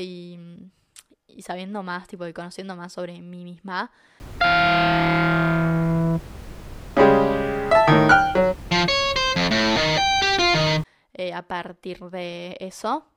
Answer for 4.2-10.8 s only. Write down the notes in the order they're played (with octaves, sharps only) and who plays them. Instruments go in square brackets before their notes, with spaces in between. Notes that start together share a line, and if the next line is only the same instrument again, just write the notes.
[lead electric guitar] E3 F5
[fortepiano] C#3 G3 G#3 G4
E5 A5
A2 D#3
G5 F6 F#6
F#3
[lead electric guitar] F3
C#5
C5
F2
A2
D#3
G5
G4
F4
D#3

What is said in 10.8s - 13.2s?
eh, a partir de eso.